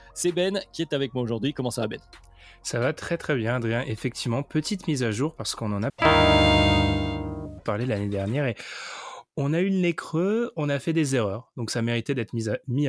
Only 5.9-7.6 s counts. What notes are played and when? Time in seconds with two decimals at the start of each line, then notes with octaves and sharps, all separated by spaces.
6.02 D2 G2 D#3 D#4 E4 D#5 F5